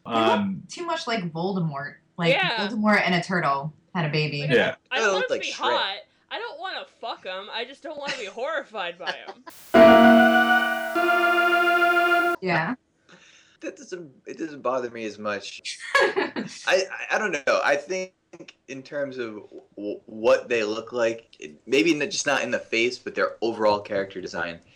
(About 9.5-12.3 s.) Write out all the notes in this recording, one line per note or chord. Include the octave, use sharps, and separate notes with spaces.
A#3 E4 F#5
F4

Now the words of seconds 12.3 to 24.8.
Yeah. that doesn't it doesn't bother me as much. I, I I don't know. I think in terms of w- what they look like, maybe not, just not in the face, but their overall character design,